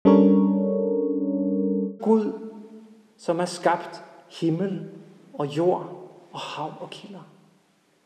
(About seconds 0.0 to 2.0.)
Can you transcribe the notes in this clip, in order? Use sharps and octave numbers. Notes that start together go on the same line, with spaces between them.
G3 C#4 D4 A4 A#4 C#5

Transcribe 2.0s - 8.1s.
Gud, som har skabt himmel og jord og hav og kilder.